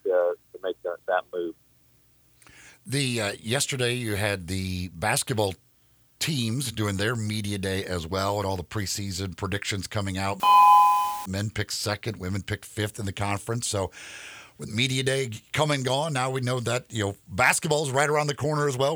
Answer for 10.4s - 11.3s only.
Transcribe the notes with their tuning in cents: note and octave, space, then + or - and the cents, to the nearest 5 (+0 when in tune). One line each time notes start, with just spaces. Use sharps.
G#5 +0 B5 +40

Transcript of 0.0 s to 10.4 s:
to, to make that, that move. The uh, yesterday you had the basketball teams doing their media day as well, and all the preseason predictions coming out.